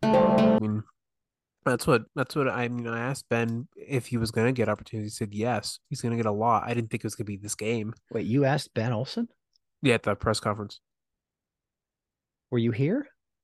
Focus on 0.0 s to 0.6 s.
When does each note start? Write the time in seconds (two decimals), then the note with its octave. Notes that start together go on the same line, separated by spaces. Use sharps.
0.03 A3
0.13 G3 C5
0.38 A3